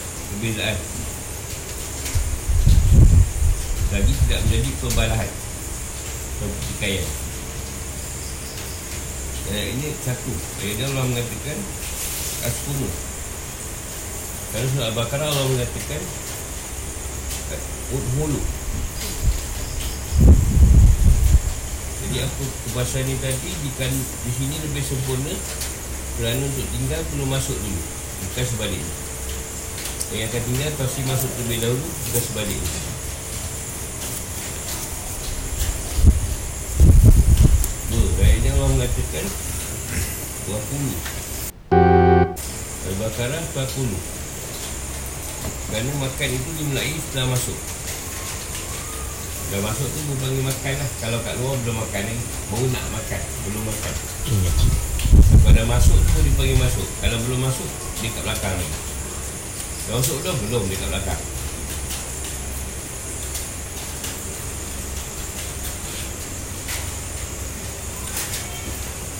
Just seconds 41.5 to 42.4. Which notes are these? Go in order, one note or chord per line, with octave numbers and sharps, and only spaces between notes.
F2 F#4 G4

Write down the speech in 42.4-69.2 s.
Al-Baqarah Dua puluh. Kerana makan itu dimulai setelah masuk Dah masuk tu belum panggil makan lah. Kalau kat luar belum makan ni Baru nak makan Belum makan. Kalau dah masuk tu dipanggil masuk. Kalau belum masuk Dia kat belakang ni. Dah masuk belum? Belum dia kat belakang.